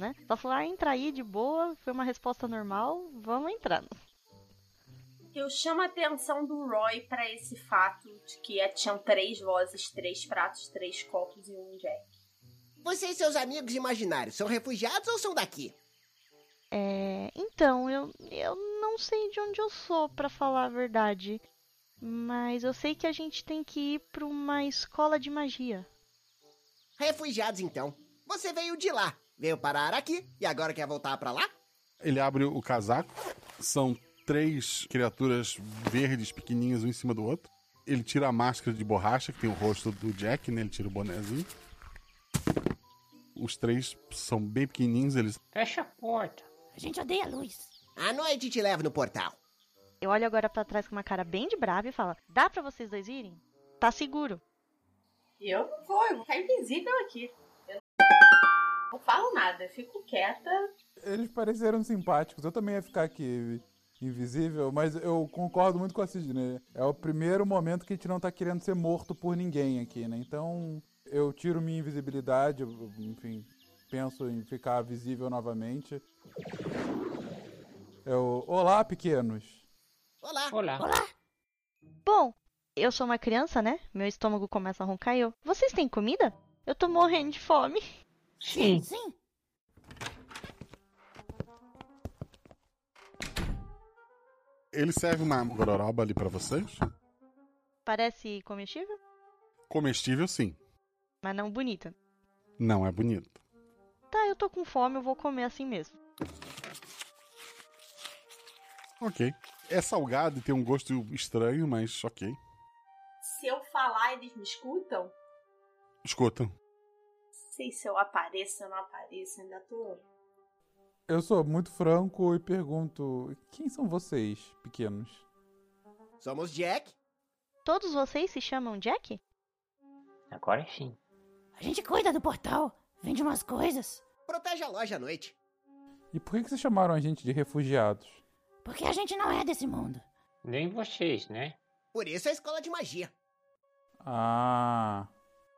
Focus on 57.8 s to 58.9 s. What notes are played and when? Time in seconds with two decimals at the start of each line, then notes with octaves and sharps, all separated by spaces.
58.00 G5
58.10 G#5
58.21 G6
58.32 F6
58.43 D6